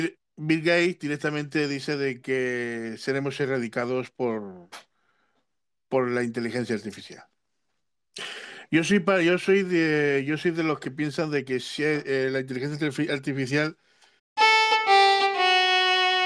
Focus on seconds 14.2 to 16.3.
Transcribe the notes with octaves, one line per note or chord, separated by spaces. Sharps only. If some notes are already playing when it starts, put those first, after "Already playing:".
A4
G4
F#4